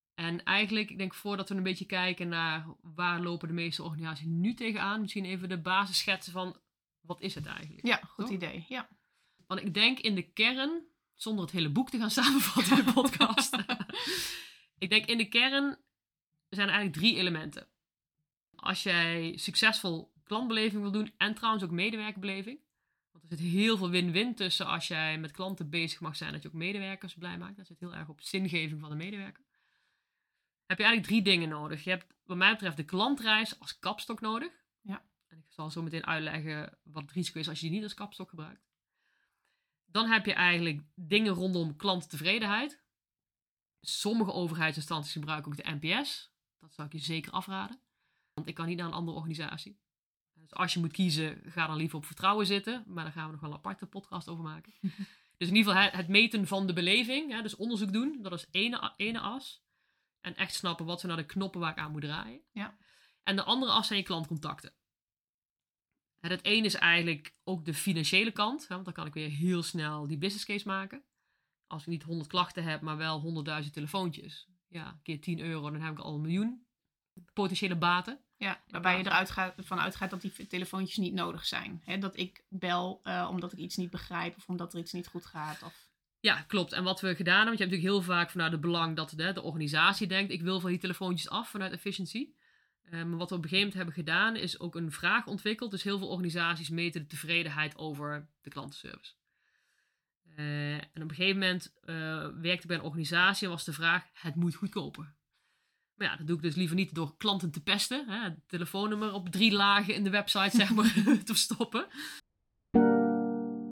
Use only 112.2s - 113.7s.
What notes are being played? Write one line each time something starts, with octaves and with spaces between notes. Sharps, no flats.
G3 A#3 D4 A#4 F#5